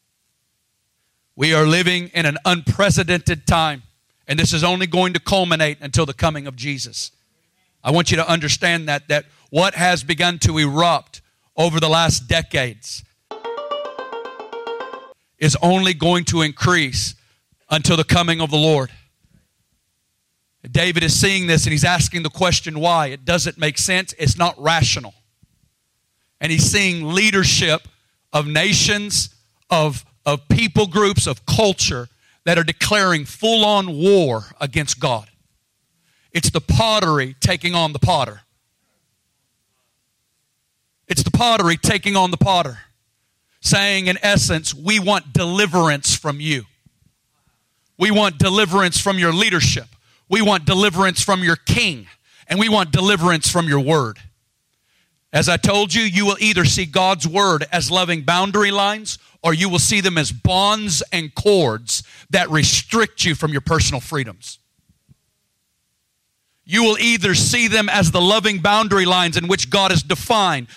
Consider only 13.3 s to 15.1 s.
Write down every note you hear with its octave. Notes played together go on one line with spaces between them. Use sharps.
A4
A#4
D5
D5
C5
C5
A#4
C5
A4
A#4
A#4
C5
C5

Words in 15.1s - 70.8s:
is only going to increase until the coming of the Lord. David is seeing this and he's asking the question why. It doesn't make sense. It's not rational and he's seeing leadership of nations, of, of people groups, of culture that are declaring full on war against God. It's the pottery taking on the potter. It's the pottery taking on the potter, saying, in essence, we want deliverance from you. We want deliverance from your leadership. We want deliverance from your king. And we want deliverance from your word. As I told you, you will either see God's word as loving boundary lines or you will see them as bonds and cords that restrict you from your personal freedoms. you will either see them as the loving boundary lines in which God has defined